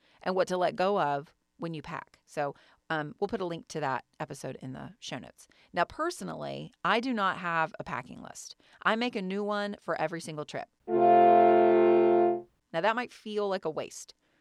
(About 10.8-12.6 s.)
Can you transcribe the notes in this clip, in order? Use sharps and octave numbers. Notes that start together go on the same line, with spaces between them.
C3 A3 F4